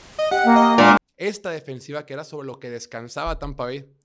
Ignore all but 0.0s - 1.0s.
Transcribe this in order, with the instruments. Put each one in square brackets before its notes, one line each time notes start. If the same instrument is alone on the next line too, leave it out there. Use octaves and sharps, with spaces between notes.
[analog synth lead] D#5
[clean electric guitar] G4 [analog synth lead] F#5
[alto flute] A#3
[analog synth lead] D#5
[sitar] A#2 [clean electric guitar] G#3 D4 F#5 [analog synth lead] D6